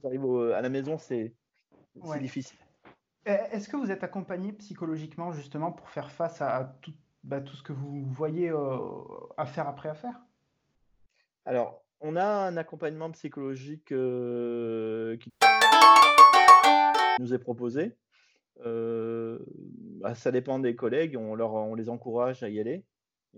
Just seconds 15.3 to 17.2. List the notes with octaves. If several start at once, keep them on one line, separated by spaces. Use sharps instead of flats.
A3 G5
A5
E4 A4
C#6
C#6
D4 D6
C#6
F#4 A4 G5
C#6
D4 G5
F#4 A4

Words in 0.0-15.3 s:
j'arrive à la maison, c'est difficile. Euh, est-ce que vous êtes accompagné psychologiquement justement pour faire face à tout, bah, tout ce que vous voyez euh, à faire après affaire? Alors, on a un accompagnement psychologique qui